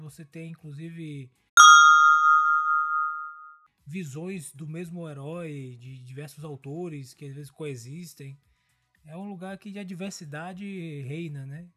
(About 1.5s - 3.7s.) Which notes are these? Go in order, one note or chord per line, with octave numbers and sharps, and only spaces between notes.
D#6 F6